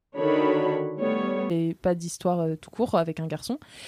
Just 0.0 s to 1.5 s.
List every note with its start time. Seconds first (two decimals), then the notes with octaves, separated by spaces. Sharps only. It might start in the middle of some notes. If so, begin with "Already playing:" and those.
0.16 D3 D#3 D4 F#4 C#5 B5
0.97 G3 A3 B3 C#5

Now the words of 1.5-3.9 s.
et pas d'histoire tout court avec un garçon.